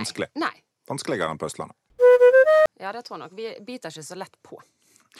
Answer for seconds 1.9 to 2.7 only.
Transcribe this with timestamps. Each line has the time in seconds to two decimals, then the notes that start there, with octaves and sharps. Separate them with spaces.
2.00 B4
2.19 B4
2.32 C5
2.45 D#5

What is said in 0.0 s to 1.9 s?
vanskelig. Nei. Vanskeligere enn på Østlandet.